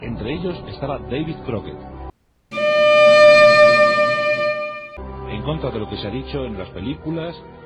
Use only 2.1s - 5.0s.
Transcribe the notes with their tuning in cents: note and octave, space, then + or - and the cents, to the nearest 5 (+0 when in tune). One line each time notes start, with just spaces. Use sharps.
D5 +40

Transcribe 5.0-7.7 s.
En contra de lo que se ha dicho en las películas